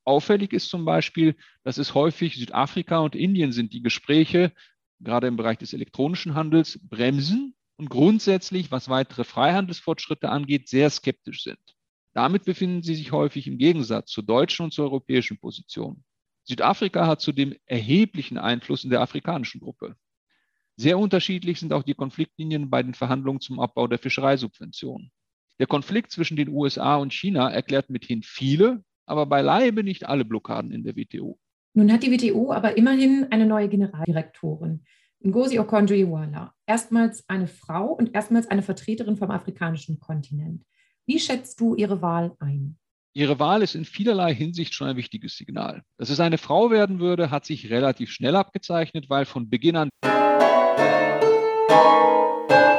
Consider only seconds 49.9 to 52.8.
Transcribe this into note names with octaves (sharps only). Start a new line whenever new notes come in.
G#3 C4 D4 G#4
B3 F#4 C#5 E5 G5
D3 A3 D#4 F4 C5
A4
A3 C#4 D#4 A#4 B4 G#5
A2 D4 C5 G#5